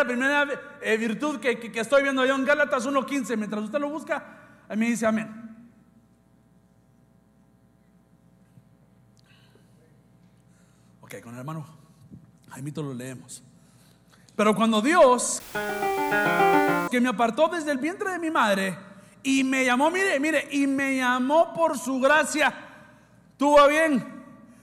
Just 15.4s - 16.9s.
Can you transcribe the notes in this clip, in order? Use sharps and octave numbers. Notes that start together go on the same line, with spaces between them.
G#3
G4
G4
D4
G#3
F3
G4
D4
F3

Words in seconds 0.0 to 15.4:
primera eh, virtud que, que, estoy viendo yo en Gálatas 1.15, mientras usted lo busca, a mí dice amén. Ok, con el hermano Jaimito lo leemos. Pero cuando Dios,